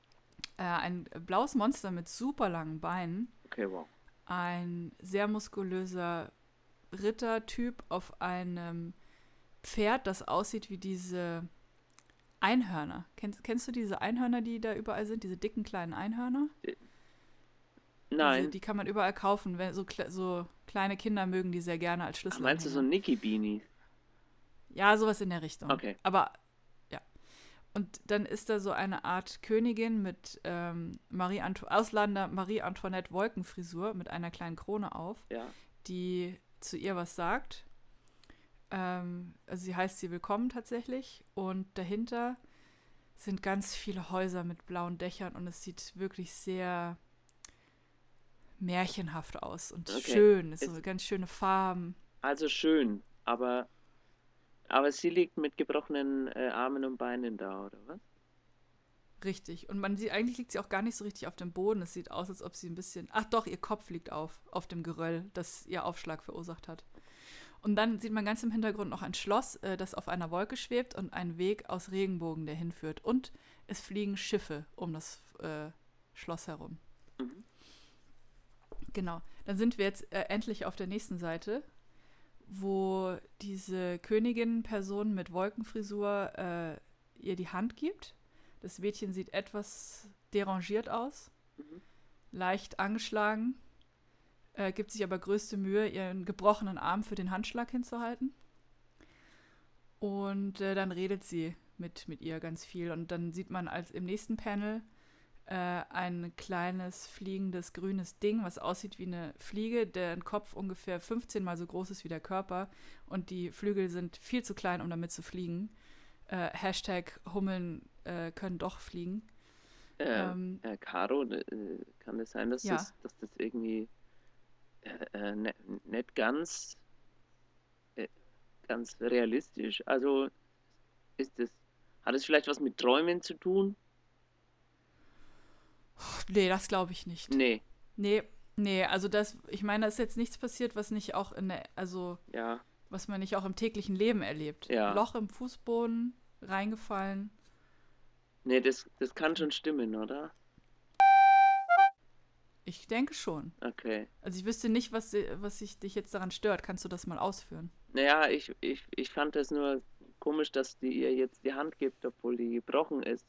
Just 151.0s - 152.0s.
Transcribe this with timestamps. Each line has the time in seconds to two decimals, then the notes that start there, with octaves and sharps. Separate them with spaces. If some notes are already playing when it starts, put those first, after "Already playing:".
Already playing: G5
151.69 F5
151.77 G5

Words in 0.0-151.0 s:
Äh, ein blaues Monster mit super langen Beinen, Okay, wow. Ein sehr muskulöser Rittertyp auf einem Pferd, das aussieht wie diese Einhörner. Kennst, kennst du diese Einhörner, die da überall sind? Diese dicken kleinen Einhörner? Nein. Diese, die kann man überall kaufen. Wenn, so, so kleine Kinder mögen die sehr gerne als Ach, Schlüssel. meinst du so Nicky Beanies? Ja, sowas in der Richtung. Okay. Aber. Und dann ist da so eine Art Königin mit ähm, Marie Anto Ausländer Marie Antoinette Wolkenfrisur mit einer kleinen Krone auf, Ja. die zu ihr was sagt. Ähm, also sie heißt sie willkommen tatsächlich. Und dahinter sind ganz viele Häuser mit blauen Dächern und es sieht wirklich sehr märchenhaft aus und Okay. schön. Es Ist- so ganz schöne Farben. Also schön, aber, aber sie liegt mit gebrochenen äh, Armen und Beinen da, oder was? Richtig. Und man sieht, eigentlich liegt sie auch gar nicht so richtig auf dem Boden. Es sieht aus, als ob sie ein bisschen. Ach doch, ihr Kopf liegt auf, auf dem Geröll, das ihr Aufschlag verursacht hat. Und dann sieht man ganz im Hintergrund noch ein Schloss, äh, das auf einer Wolke schwebt und einen Weg aus Regenbogen, der hinführt. Und es fliegen Schiffe um das äh, Schloss herum. Mhm. Genau. Dann sind wir jetzt äh, endlich auf der nächsten Seite, wo diese Königin-Person mit Wolkenfrisur äh, ihr die Hand gibt. Das Mädchen sieht etwas derangiert aus, Mhm. leicht angeschlagen, äh, gibt sich aber größte Mühe, ihren gebrochenen Arm für den Handschlag hinzuhalten. Und äh, dann redet sie mit, mit ihr ganz viel. Und dann sieht man als im nächsten Panel äh, ein kleines fliegendes grünes Ding, was aussieht wie eine Fliege, deren Kopf ungefähr 15 mal so groß ist wie der Körper. Und die Flügel sind viel zu klein, um damit zu fliegen. Äh, Hashtag Hummeln äh, können doch fliegen. Äh, Ähm, äh, Caro, äh, kann es sein, dass, Ja. das, dass das irgendwie ne, nicht ganz, ganz realistisch, also ist es, hat es vielleicht was mit Träumen zu tun? Nee, das glaube ich nicht. Nee, Nee, nee, also das, ich meine, da ist jetzt nichts passiert, was nicht auch in der, also ja, was man nicht auch im täglichen Leben erlebt. Ja. Loch im Fußboden, reingefallen. nee, das, das kann schon stimmen, oder?